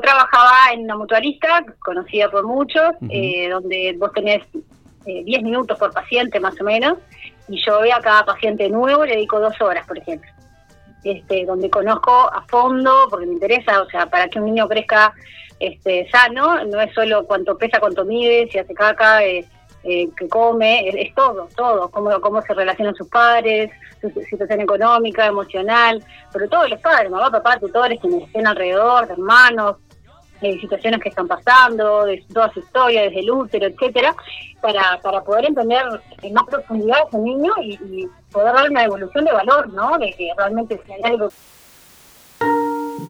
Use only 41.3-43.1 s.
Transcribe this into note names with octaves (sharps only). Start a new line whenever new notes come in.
D4 A#4